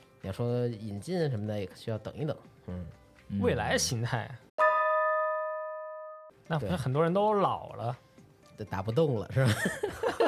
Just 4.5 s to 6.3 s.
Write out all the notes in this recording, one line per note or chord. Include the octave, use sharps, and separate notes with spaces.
D#5 B5 D#6 A6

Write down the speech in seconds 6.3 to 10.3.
那不是对很多人都老了。都打不动了是吧？